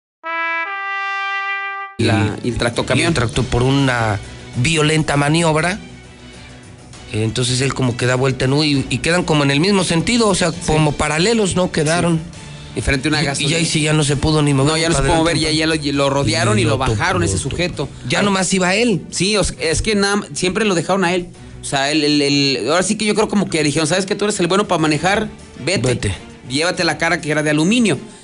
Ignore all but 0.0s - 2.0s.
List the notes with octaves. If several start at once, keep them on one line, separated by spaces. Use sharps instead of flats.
E4
G4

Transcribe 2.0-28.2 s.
Y la- y el tractocamión. el tractor por una violenta maniobra. Entonces él como que da vuelta en U y, y quedan como en el mismo sentido, o sea, como paralelos, ¿no? Quedaron. Y frente a una Y- Y, gasolina. ya ahí sí ya no se pudo ni mover. No, ya no se puede mover, ya, ya lo, lo rodearon y, Y lo lo bajaron tocó, ese sujeto. Ya nomás iba él. Sí, es que nada, siempre lo dejaron a él. O sea, el, el- el- ahora sí que yo creo como que dijeron, ¿sabes que tú eres el bueno para manejar? Vete. Vete. Llévate la cara que era de aluminio.